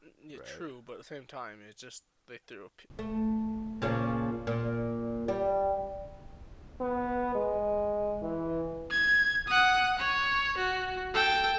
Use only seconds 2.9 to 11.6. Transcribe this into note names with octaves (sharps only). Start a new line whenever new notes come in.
A3
A#2 C#3 F3
A#2
G3
B3
G#3
E3
G#6
F#5 D#6
C#5
F#4
A4 G5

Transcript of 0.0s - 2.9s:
Yeah, Right. true, but at the same time, it's just they threw a